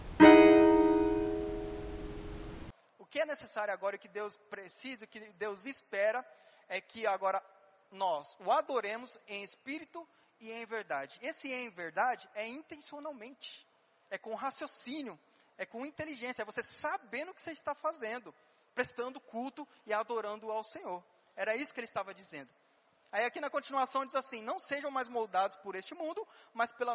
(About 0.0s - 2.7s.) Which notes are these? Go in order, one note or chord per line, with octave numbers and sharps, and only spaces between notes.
D#4 E4 G#4 D#5 F#5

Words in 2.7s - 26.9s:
o que é necessário agora, o que Deus precisa, o que Deus espera, é que agora nós o adoremos em espírito e em verdade. Esse em verdade é intencionalmente, é com raciocínio, é com inteligência, é você sabendo o que você está fazendo, prestando culto e adorando ao Senhor. Era isso que ele estava dizendo. Aí aqui na continuação diz assim: Não sejam mais moldados por este mundo, mas pela